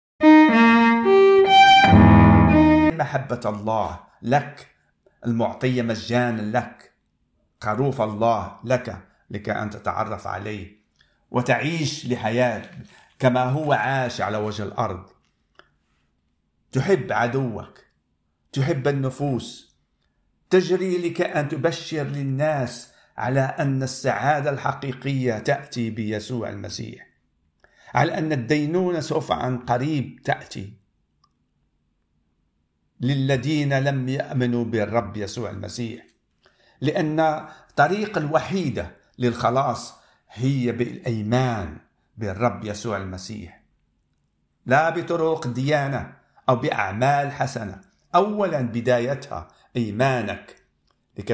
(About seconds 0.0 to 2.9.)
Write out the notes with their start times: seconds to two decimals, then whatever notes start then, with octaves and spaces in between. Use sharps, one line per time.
0.22 D#4
0.52 A#3
1.05 G4
1.48 G5
1.88 E2 G#2
2.50 D#4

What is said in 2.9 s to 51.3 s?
محبة الله لك المعطية مجانا لك. خروف الله لك لكي أن تتعرف عليه. وتعيش لحياة كما هو عاش على وجه الأرض. تحب عدوك. تحب النفوس. تجري لك أن تبشر للناس على أن السعادة الحقيقية تأتي بيسوع المسيح. على أن الدينونة سوف عن قريب تأتي. للذين لم يأمنوا بالرب يسوع المسيح. لأن الطريق الوحيدة للخلاص هي بالإيمان بالرب يسوع المسيح. لا بطرق ديانة أو بأعمال حسنة. أولا بدايتها إيمانك لكي